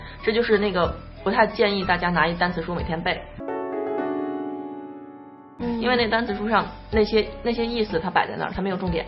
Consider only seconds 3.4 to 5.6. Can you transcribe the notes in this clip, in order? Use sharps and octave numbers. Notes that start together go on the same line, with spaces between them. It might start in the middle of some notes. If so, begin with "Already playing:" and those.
Already playing: C#4 E4
F#4 A4
E4 G#4
G#4
D4 F#4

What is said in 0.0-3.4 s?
这就是那个不太建议大家拿一单词书每天背，